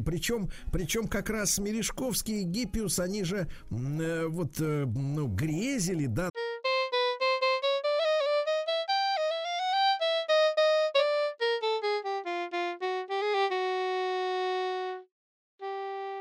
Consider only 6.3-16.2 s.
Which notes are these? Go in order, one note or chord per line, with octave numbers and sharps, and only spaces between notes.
A#4
C5
B4
C5
C5
C#5
D5
E5
D#5
C#5
D5
D#5
E5
G5
D#5
E5
F5
F#5
G5
E5
D#5
D#5
C#5
D5
A#4
A4
G#4
G4
F4
F4
F#4
G4
G#4
G4
F#4
G4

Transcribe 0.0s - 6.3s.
Причем, причем как раз Мережковский и Гиппиус, они же э, вот, э, ну, грезили, да,